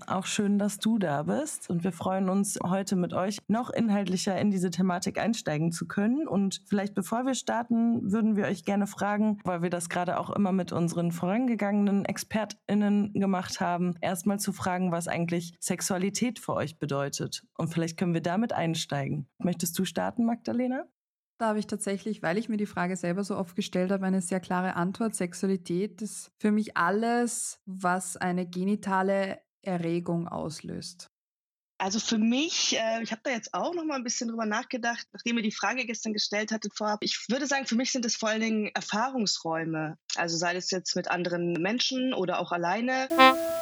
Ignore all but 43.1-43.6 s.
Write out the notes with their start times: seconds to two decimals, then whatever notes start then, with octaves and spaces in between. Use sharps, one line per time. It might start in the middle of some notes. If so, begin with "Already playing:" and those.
Already playing: E4
43.18 C4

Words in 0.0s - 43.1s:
Auch schön, dass du da bist. Und wir freuen uns, heute mit euch noch inhaltlicher in diese Thematik einsteigen zu können. Und vielleicht bevor wir starten, würden wir euch gerne fragen, weil wir das gerade auch immer mit unseren vorangegangenen ExpertInnen gemacht haben, erstmal zu fragen, was eigentlich Sexualität für euch bedeutet. Und vielleicht können wir damit einsteigen. Möchtest du starten, Magdalena? Da habe ich tatsächlich, weil ich mir die Frage selber so oft gestellt habe, eine sehr klare Antwort. Sexualität ist für mich alles, was eine genitale Erregung auslöst. Also für mich, äh, ich habe da jetzt auch noch mal ein bisschen drüber nachgedacht, nachdem ihr die Frage gestern gestellt hattet vorab. Ich würde sagen, für mich sind es vor allen Dingen Erfahrungsräume. Also sei es jetzt mit anderen Menschen oder auch alleine.